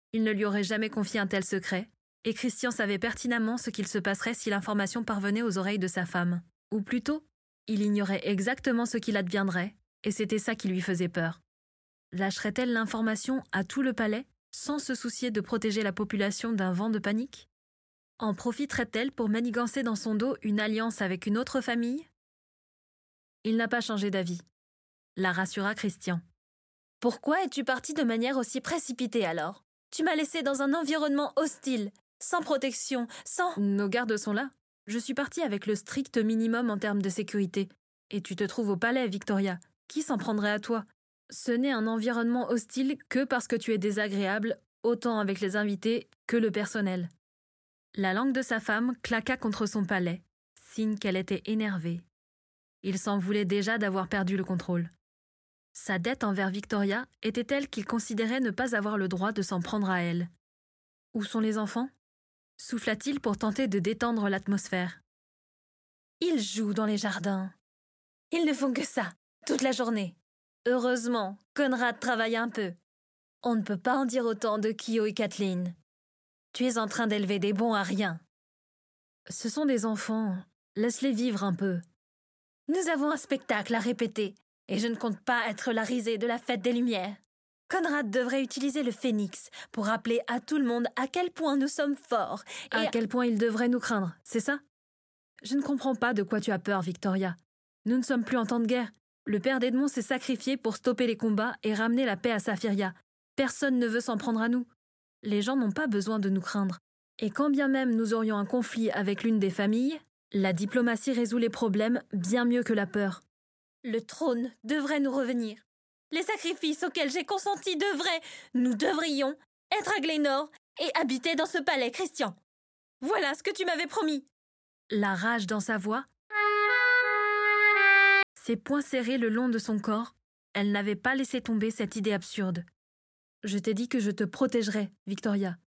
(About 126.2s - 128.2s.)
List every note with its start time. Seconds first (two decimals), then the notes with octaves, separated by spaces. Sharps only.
126.33 G#4
126.68 B4
127.04 G#4
127.75 G4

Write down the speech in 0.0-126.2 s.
Il ne lui aurait jamais confié un tel secret, et Christian savait pertinemment ce qu'il se passerait si l'information parvenait aux oreilles de sa femme. Ou plutôt, il ignorait exactement ce qu'il adviendrait, et c'était ça qui lui faisait peur. Lâcherait-elle l'information à tout le palais, sans se soucier de protéger la population d'un vent de panique? En profiterait-elle pour manigancer dans son dos une alliance avec une autre famille? Il n'a pas changé d'avis, la rassura Christian. Pourquoi es-tu parti de manière aussi précipitée alors? Tu m'as laissé dans un environnement hostile, sans protection, sans... Nos gardes sont là. Je suis parti avec le strict minimum en termes de sécurité. Et tu te trouves au palais, Victoria. Qui s'en prendrait à toi? Ce n'est un environnement hostile que parce que tu es désagréable, autant avec les invités que le personnel. La langue de sa femme claqua contre son palais, signe qu'elle était énervée. Il s'en voulait déjà d'avoir perdu le contrôle. Sa dette envers Victoria était telle qu'il considérait ne pas avoir le droit de s'en prendre à elle. Où sont les enfants? Souffla-t-il pour tenter de détendre l'atmosphère. Ils jouent dans les jardins. Ils ne font que ça, toute la journée. Heureusement, Conrad travaille un peu. On ne peut pas en dire autant de Kyo et Kathleen. Tu es en train d'élever des bons à rien. Ce sont des enfants. Laisse-les vivre un peu. Nous avons un spectacle à répéter, et je ne compte pas être la risée de la fête des Lumières. Conrad devrait utiliser le phénix pour rappeler à tout le monde à quel point nous sommes forts et à quel point il devrait nous craindre, c'est ça? Je ne comprends pas de quoi tu as peur, Victoria. Nous ne sommes plus en temps de guerre. Le père d'Edmond s'est sacrifié pour stopper les combats et ramener la paix à Saphiria. Personne ne veut s'en prendre à nous. Les gens n'ont pas besoin de nous craindre. Et quand bien même nous aurions un conflit avec l'une des familles, la diplomatie résout les problèmes bien mieux que la peur. Le trône devrait nous revenir. Les sacrifices auxquels j'ai consenti devraient, nous devrions, être à Glénor et habiter dans ce palais, Christian. Voilà ce que tu m'avais promis. La rage dans sa voix,